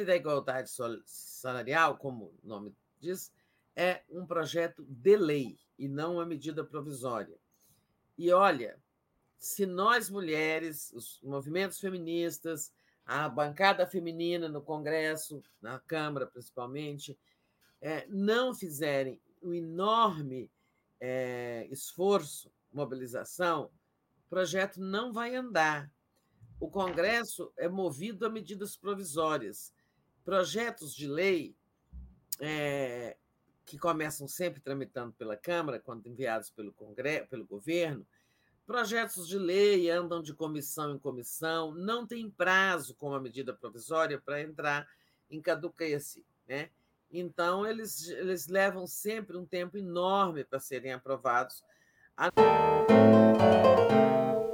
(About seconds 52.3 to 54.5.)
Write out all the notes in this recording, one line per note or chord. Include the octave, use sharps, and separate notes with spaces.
D#2 D#3 G3 A#3 A4
A2 F#3 A3 C4 A#4
C5
D#5
G2 F#3 A3 D5
D#5
C5
A#4
C3 D#3 A3